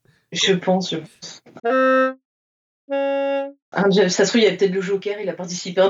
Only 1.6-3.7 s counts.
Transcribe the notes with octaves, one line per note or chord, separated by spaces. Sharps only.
A#3
C4
C#4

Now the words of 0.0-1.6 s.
Je pense, je pense.